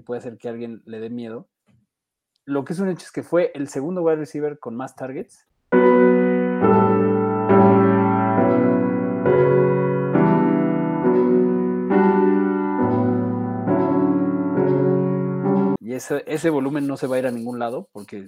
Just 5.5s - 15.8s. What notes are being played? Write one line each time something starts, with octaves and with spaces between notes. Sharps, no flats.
F#3 B3 F#4 B4
A2 G3 D4 A4
A2 G3 C#4
B2 F#3 C#4 E4 B4
C#3 F#3 C#4 F#4 B4
E3 G3 B3 D4
F#3 B3 F#4
G3 D4 F#4
A2 F#3 B3
D3 F#3 C#4 E4
C#3 F#3 C#4
D3 G3 C#4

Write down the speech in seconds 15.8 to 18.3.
y ese, ese volumen no se va a ir a ningún lado porque